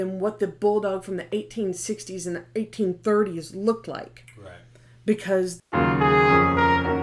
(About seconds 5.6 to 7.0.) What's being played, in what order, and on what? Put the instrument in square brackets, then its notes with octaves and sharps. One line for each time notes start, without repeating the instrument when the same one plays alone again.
[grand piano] D#2 C#3 F#3 A#3 [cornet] F4
[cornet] G#4
[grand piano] F2 F3 A#3 C#4
[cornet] A#4
[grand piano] D#3 A#3 C#4 F#4 A#4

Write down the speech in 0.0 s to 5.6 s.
than what the bulldog from the 1860s and the 1830s looked like Right. because